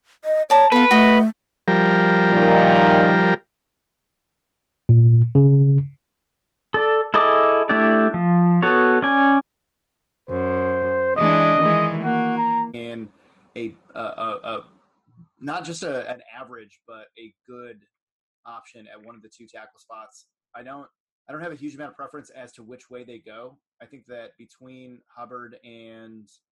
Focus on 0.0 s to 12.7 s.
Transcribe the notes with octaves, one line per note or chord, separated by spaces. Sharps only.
D#5
C#5 D5 A5 A#5
B3 F4 A4 B4
A3 F#4 D#5
F3 G3 A#4
A#2 D#3
A#2
C#3
A4 D5
E4 G#4 A4 D#5 D6
A3 D4 E4 G4 D5
F3
B3 F#4 A4 C#5
C#4 D5 G#5
F#2 C5
E3 G#3 D4 D#5
D#3 E3 G#3
A#3 F#4
A#5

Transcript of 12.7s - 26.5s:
in a, a, a, a not just an average, but a good option at one of the two tackle spots. I don't I don't have a huge amount of preference as to which way they go. I think that between Hubbard and